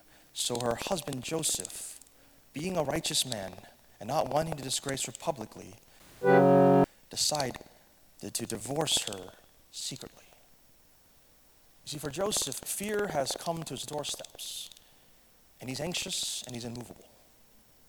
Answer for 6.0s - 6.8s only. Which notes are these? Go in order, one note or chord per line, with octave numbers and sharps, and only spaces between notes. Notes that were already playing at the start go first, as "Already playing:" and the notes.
C#3 F#3 G4 B4